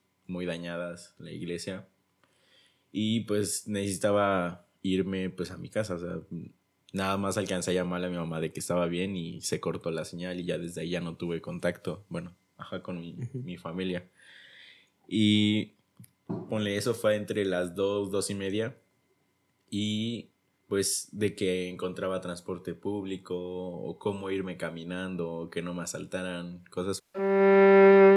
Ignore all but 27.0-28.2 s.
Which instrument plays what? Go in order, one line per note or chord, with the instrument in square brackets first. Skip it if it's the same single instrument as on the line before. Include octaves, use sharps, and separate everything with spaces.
[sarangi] G3